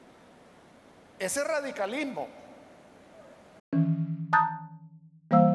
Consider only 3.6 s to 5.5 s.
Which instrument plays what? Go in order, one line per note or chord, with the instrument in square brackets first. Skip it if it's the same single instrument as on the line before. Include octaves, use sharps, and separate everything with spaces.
[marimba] D#3 E3 C#4
A5 A#5 D#6 F#6 G6 A6
E3 G3 A#3 C5 F5 E6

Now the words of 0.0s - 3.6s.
Ese radicalismo.